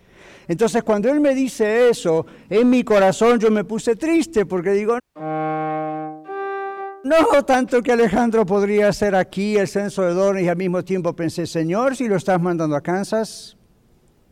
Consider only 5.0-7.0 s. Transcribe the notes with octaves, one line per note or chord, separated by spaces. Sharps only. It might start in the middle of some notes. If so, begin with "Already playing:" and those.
D#3
G4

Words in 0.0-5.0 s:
Entonces cuando él me dice eso, en mi corazón yo me puse triste porque digo,